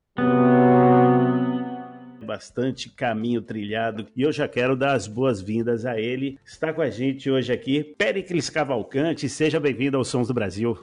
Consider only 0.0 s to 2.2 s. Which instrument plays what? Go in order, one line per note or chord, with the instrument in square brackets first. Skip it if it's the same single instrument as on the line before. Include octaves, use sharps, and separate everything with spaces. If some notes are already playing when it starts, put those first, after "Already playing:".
[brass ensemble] C3 F#3 [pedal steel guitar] B3